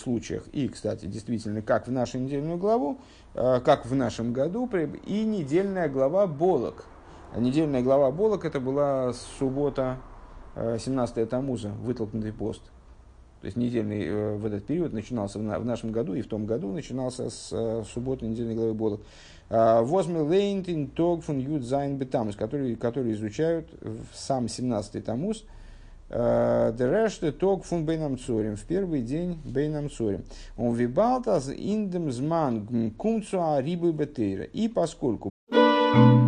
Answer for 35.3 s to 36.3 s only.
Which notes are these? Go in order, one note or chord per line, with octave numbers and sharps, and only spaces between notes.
A#3 D4 B4
B2 A3 C4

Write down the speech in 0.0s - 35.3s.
случаях, и, кстати, действительно, как в нашу недельную главу, Э, как в нашем году, и недельная глава Болок. Недельная глава Болок это была суббота, 17 э, Тамуза, вытолкнутый пост. То есть недельный э, в этот период начинался в нашем году и в том году начинался с субботы недельной главы Болок. Возьми Лейнтин Тог фун Юд Зайн Бетамус, которые, которые изучают сам 17 Тамуз, Дереште ток фун бейнам цорим. В первый день бейнам цорим. Он вибалтас индем зман кумцуа рибы бетейра. И поскольку